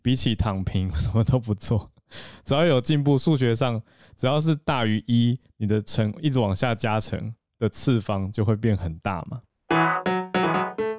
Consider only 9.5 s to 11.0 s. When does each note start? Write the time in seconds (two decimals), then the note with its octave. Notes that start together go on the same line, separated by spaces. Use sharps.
9.70 G#2 E3 F#3 B3
10.06 F#3
10.34 F#3
10.42 A2 E3 G#3 B3
10.54 F#3
10.78 A3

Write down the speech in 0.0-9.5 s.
比起躺平，什么都不做，只要有进步，数学上只要是大于一，你的乘一直往下加成的次方就会变很大嘛。